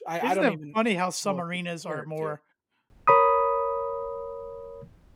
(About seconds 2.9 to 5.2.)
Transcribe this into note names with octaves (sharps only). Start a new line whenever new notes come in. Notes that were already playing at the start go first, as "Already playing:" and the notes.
A#4 C#5 B5 D#6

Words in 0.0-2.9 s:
i, I isn't don't it even funny how some arenas are more